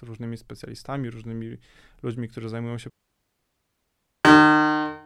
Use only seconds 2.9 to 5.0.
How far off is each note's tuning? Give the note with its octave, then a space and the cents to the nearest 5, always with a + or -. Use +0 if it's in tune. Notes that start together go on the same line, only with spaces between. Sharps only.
D#3 -35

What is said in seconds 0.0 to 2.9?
różnymi specjalistami, różnymi ludźmi, którzy zajmują się